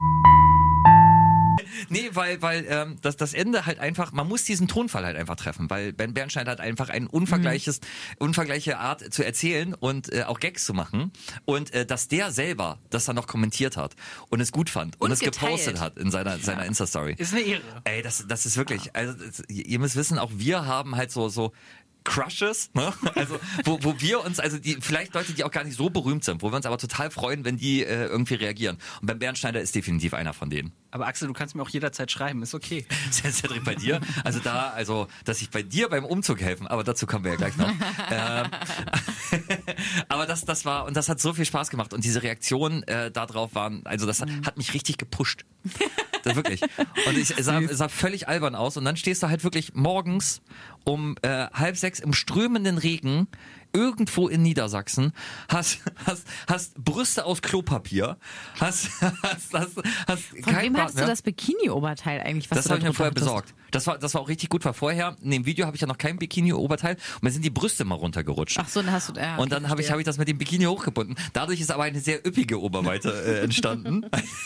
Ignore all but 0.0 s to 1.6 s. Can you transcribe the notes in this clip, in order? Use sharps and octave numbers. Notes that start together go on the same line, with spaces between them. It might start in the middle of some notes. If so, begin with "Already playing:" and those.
Already playing: D#2 D#3 B5
D#2 D#3 B5
G#2 E3 A5